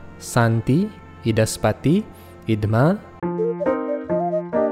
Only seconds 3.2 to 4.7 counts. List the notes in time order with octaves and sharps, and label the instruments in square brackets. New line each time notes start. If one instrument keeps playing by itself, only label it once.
[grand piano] F3
[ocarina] A4
A#4
D5
[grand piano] C4 D#4 A#4 [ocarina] C5
[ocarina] D5
[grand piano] F3 [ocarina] D#5
[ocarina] F5
D#5
[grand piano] A#3 D4 G4 [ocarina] D#5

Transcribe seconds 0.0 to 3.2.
Santi, Idaspati, Idma,